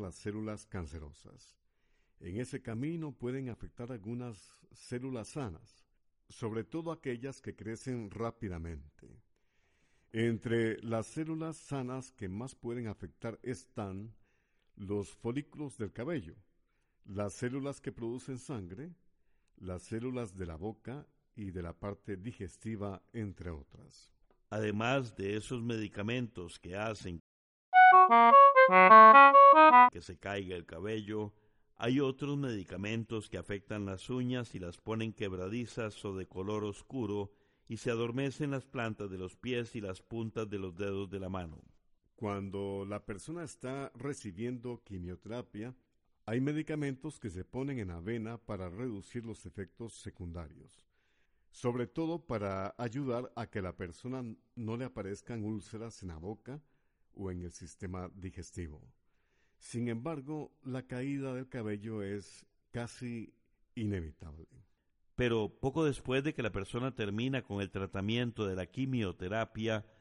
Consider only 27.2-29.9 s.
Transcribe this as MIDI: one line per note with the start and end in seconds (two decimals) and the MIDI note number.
27.74 27.88 78
27.93 28.04 66
28.10 28.28 58
28.31 28.48 73
28.56 28.65 72
28.71 28.88 54
28.90 29.09 57
29.14 29.27 61
29.33 29.52 73
29.54 29.68 63
29.71 29.84 59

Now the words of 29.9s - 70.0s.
que se caiga el cabello, hay otros medicamentos que afectan las uñas y las ponen quebradizas o de color oscuro y se adormecen las plantas de los pies y las puntas de los dedos de la mano. Cuando la persona está recibiendo quimioterapia, hay medicamentos que se ponen en avena para reducir los efectos secundarios, sobre todo para ayudar a que la persona no le aparezcan úlceras en la boca o en el sistema digestivo. Sin embargo, la caída del cabello es casi inevitable. Pero poco después de que la persona termina con el tratamiento de la quimioterapia,